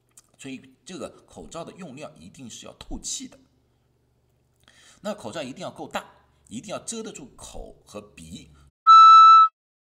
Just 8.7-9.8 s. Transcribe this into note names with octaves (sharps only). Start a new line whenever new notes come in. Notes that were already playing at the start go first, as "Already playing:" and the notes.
E6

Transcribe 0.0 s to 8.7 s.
所以这个口罩的用料一定是要透气的，那口罩一定要够大，一定要遮得住口和鼻，